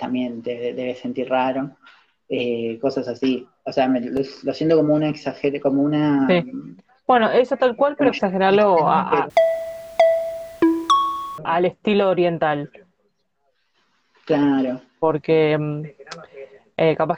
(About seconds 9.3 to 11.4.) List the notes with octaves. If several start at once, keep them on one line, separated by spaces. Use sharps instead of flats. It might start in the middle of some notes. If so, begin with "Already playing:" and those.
E5
E5
E4
C#6